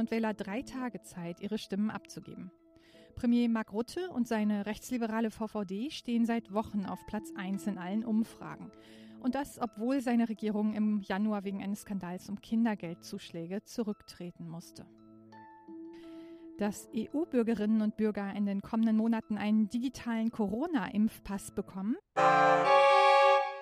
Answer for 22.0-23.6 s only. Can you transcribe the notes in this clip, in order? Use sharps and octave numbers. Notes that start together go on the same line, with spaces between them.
D3 F3 C5 D5 G5
G4 C#5 G#5 C#6 D6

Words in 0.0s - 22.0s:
und Wähler drei Tage Zeit, ihre Stimmen abzugeben. Premier Mark Rutte und seine rechtsliberale VVD stehen seit Wochen auf Platz 1 in allen Umfragen. Und das, obwohl seine Regierung im Januar wegen eines Skandals um Kindergeldzuschläge zurücktreten musste. Dass EU-Bürgerinnen und Bürger in den kommenden Monaten einen digitalen Corona-Impfpass bekommen,